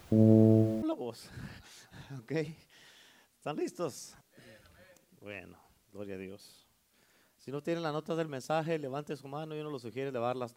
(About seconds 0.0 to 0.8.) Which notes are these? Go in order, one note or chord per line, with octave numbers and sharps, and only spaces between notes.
A2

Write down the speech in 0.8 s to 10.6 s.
la voz. ¿Ok? ¿Están listos? Bueno, gloria a Dios. Si no tienen la nota del mensaje, levante su mano. Yo no lo sugiere llevar las